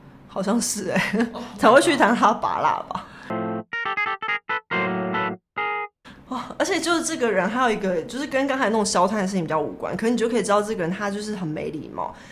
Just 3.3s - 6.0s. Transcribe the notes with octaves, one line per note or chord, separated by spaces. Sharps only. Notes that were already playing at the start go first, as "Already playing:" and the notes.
Already playing: A2 F3 A3 C4
A#4
G4 A4
G#4
G4 A4
A4
G#4 A#4
A4 B4
A2 F#3 A#3 A#4 C5
A4 B4
G#4 A#4